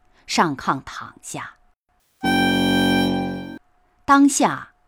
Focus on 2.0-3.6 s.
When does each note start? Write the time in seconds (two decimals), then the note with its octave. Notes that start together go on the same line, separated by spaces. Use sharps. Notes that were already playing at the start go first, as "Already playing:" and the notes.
2.24 F#1 G5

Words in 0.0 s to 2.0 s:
上炕躺下。